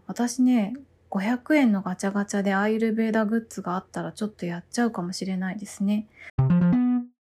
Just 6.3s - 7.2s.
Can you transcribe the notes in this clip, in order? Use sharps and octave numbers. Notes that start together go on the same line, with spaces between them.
C3
F3
F3
B3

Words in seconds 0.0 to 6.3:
私ね、500円のガチャガチャでアイルベーダグッズがあったらちょっとやっちゃうかもしれないですね。